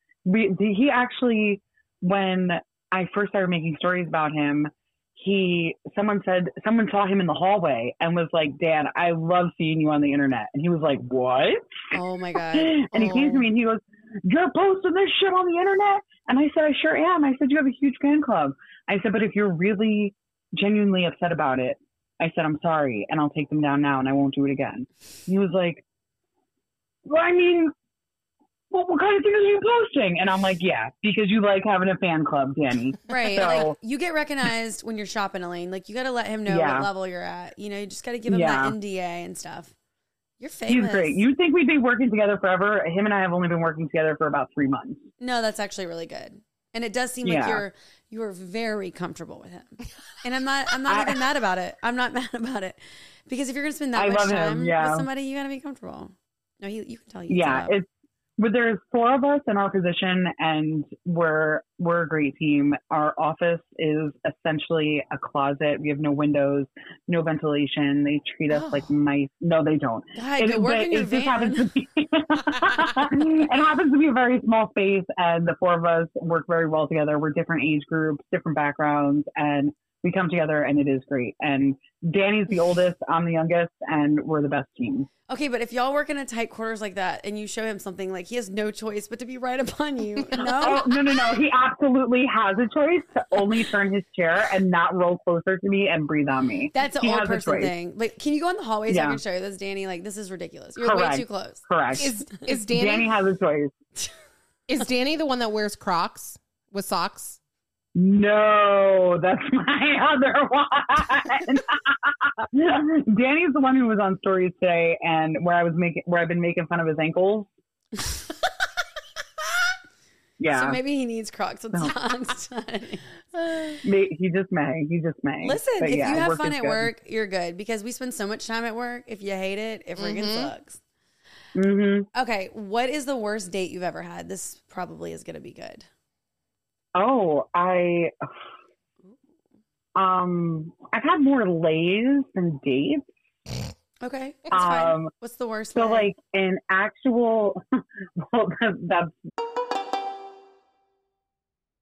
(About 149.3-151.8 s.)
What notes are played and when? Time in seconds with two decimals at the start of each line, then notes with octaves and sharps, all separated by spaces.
149.38 A#4
149.56 B4
149.71 G#4
149.75 G4
149.93 G4